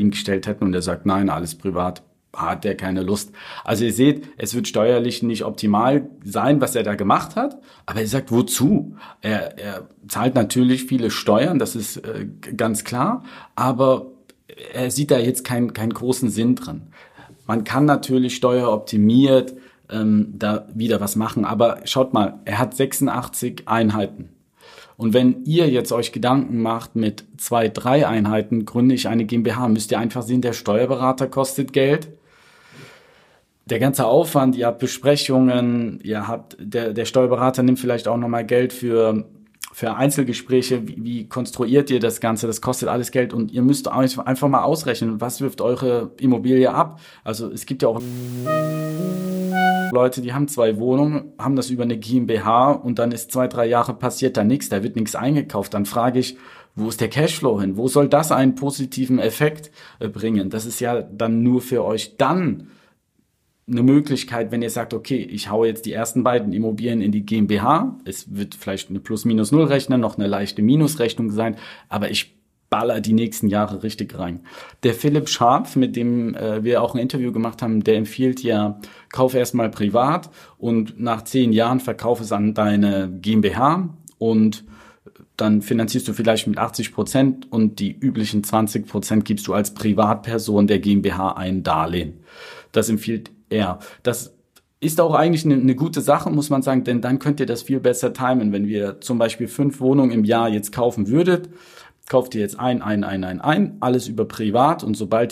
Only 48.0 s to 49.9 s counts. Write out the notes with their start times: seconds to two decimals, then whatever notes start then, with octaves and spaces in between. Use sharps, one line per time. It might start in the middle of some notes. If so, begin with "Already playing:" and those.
Already playing: B2
48.46 D#3 D#5
49.00 F#3
49.54 F#5